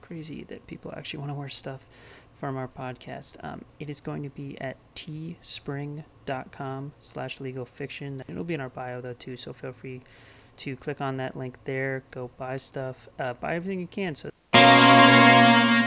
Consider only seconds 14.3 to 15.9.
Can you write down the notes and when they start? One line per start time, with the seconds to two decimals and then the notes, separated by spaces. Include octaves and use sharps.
14.54 B2 A#3 C#4 C#5 F5 A#5 C6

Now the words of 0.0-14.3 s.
crazy that people actually want to wear stuff from our podcast. Um, it is going to be at teespring.com slash legal fiction. It'll be in our bio though too, so feel free to click on that link there, go buy stuff, uh, buy everything you can so